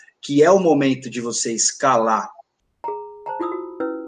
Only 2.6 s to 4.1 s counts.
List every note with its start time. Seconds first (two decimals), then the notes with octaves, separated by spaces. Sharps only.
2.84 G#4 A#5
3.26 C5 A5 A#5
3.39 E4 F4 B5 D#6 E6
3.52 F#4
3.80 C#4 E4 B4 E6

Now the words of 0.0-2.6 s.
que é o momento de você escalar,